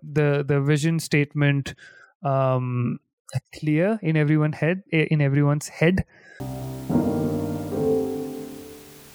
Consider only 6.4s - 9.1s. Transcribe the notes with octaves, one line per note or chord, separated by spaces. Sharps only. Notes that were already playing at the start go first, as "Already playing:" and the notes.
Already playing: C2 C3 G3 D4 G4
G1 G2 D#3 A#3
D3 A3 C4 G4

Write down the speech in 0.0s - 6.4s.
the the vision statement um clear in everyone's head in everyone's head.